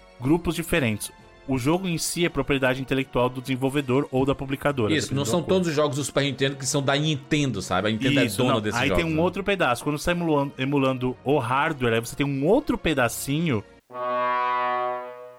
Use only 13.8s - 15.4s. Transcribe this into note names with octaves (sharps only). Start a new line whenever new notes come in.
B2